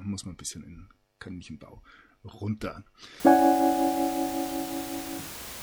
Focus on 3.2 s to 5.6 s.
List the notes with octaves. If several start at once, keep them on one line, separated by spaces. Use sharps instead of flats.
C#4 E4 C#5 D5 F#5 G#5